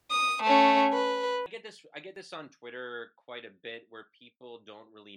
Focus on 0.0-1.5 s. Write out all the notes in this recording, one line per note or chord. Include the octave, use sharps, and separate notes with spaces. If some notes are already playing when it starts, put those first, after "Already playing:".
D#6
A3 C#4
B4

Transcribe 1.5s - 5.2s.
get this. I get this on Twitter quite a bit, where people don't really